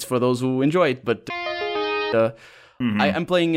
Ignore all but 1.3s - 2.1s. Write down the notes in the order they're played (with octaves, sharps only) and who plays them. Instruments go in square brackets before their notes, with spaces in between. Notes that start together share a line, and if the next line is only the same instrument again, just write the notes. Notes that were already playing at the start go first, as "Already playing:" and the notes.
Already playing: [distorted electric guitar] F4
[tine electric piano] D#5
G#4
[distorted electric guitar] D#4 [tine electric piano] G#4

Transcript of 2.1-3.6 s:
uh, Mm-hmm. I, I'm playing.